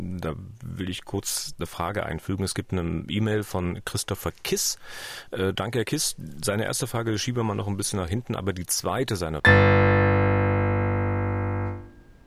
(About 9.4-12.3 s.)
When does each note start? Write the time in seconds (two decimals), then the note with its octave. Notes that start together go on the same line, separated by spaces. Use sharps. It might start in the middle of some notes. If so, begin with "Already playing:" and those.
9.45 G1 A6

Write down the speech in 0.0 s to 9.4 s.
da will ich kurz eine Frage einfügen. Es gibt eine E-Mail von Christopher Kiss. Äh, danke, Herr Kiss. Seine erste Frage schieben wir mal noch ein bisschen nach hinten, aber die zweite seiner